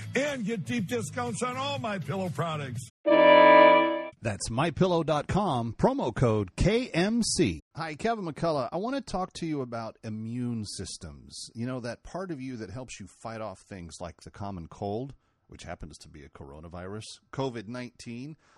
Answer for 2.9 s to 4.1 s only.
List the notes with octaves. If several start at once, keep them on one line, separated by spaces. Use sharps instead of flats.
F2 D#4 E4 D5